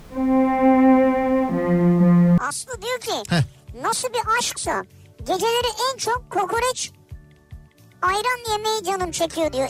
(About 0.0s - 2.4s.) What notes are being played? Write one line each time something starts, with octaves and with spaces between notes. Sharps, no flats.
C4
F3
F3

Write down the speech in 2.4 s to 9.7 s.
Aslı diyor ki Heh. nasıl bir aşksa geceleri en çok kokoreç ayran yemeği canım çekiyor diyor.